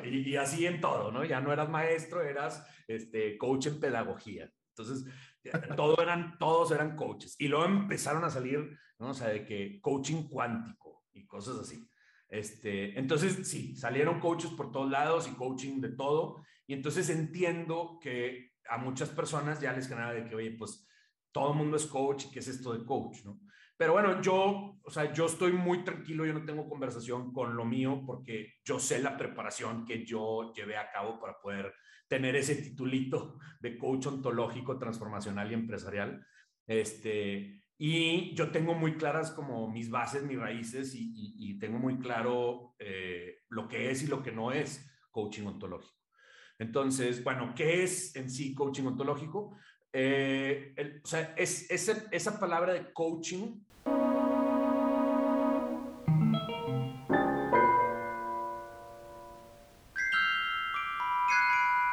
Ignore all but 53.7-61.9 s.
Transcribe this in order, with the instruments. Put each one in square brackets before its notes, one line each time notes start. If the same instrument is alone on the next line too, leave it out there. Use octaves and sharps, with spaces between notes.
[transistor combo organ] B3 C#4 D#4
[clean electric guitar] D#3
A3
E5
A#4
C3
[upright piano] C#2 F3 D4 G#4 G5 A6
A#2 B4 B5 G6 C7
[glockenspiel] G6 G#6 B6 C7
E6 F6 G6 F7 G7
D6 D7
B5
F#6 G#6 C7 C#7 D#7
B5 D7